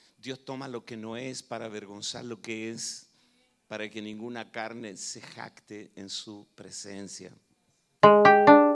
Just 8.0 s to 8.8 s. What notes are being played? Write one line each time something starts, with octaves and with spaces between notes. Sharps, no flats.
G#3
G4
D4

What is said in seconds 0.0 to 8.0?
Dios toma lo que no es para avergonzar lo que es, para que ninguna carne se jacte en su presencia.